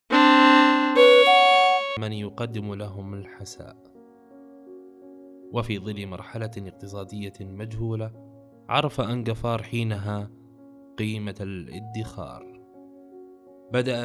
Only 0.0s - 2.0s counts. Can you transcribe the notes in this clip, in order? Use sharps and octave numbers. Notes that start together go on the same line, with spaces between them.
C4 D4
B4 C#5
F#5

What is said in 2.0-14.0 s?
من يقدم لهم الحساء. وفي ظل مرحلة اقتصادية مجهولة عرف أنغفار حينها قيمة الادخار. بدأ